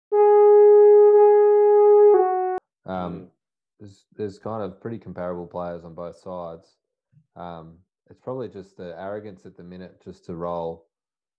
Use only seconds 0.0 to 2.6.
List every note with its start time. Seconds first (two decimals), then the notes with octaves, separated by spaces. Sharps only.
0.12 G#4
1.13 G#4
2.14 F#4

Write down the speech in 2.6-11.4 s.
Um, there's there's kind of pretty comparable players on both sides. Um, it's probably just the arrogance at the minute just to roll